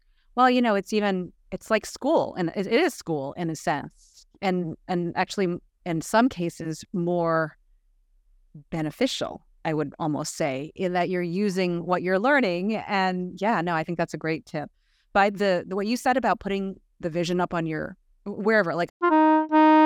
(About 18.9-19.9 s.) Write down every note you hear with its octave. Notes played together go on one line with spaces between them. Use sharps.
F4
D#4
D#4